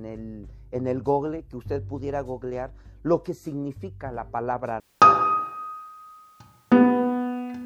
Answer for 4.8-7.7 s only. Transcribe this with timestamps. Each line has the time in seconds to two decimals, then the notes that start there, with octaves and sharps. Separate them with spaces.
5.02 D#6
6.72 B3